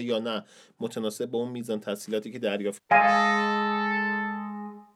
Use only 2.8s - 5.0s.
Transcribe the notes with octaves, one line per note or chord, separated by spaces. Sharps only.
G#3 A4 D#5 F5 G#5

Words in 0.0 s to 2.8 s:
یا نه؟ متناسب با اون میزان تسهیلاتی که دریافت